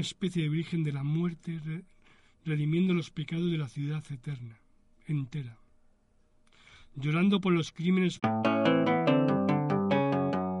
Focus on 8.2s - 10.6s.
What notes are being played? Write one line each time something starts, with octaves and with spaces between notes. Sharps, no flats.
A2
A2 C#4
E3 C4
E3 B3
D3 C4
G2
D3
G2
C#3 C#4
F#2
F#2